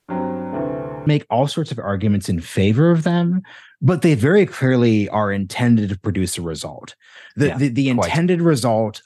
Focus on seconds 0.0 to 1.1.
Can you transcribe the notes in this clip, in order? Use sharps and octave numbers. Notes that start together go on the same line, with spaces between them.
G2 F#3 C4
D2 C3 E3 A3 C4